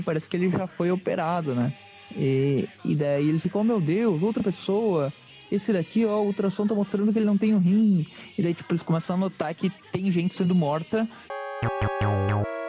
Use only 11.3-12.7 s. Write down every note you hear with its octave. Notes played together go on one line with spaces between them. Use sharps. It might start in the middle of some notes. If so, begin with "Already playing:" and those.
Already playing: G#4 C#5 G5
A#2 G4 C#5 G#5
G#2
G#2
G2
G#2
E4 A#4 C#5 E5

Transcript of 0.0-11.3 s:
parece que ele já foi operado, né? E, e daí eles ficam, oh, meu Deus, outra pessoa. Esse daqui, ó, o ultrassom tá mostrando que ele não tem um rim. E daí, tipo, eles começam a notar que tem gente sendo morta,